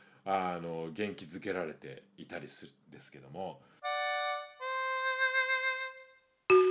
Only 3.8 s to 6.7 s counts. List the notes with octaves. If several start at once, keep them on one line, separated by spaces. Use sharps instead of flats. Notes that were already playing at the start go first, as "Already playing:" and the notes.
D5 F#5
C5
F#4